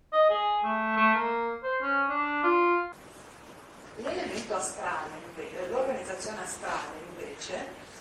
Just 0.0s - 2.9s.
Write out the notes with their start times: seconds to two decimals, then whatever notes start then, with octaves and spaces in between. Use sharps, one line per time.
0.13 D#5
0.30 G#4
0.64 A3
0.96 A3
1.14 A#3
1.63 C5
1.81 C#4
2.09 D4
2.43 F4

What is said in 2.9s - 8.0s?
L'elemento astrale, invece, l'organizzazione astrale invece,